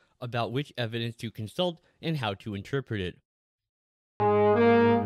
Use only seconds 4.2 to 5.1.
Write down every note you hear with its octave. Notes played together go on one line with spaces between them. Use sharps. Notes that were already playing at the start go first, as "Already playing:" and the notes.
Already playing: G#2 G#3
A#3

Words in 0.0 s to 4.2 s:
about which evidence to consult and how to interpret it.